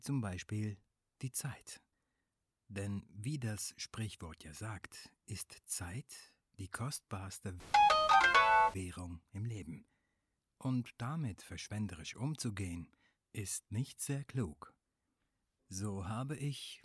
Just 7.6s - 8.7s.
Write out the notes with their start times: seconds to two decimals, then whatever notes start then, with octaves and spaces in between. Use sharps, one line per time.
7.74 G#5
7.90 D#5
8.09 G5 A5 D#6
8.21 F4 C5
8.34 B4 C#5 E5 A5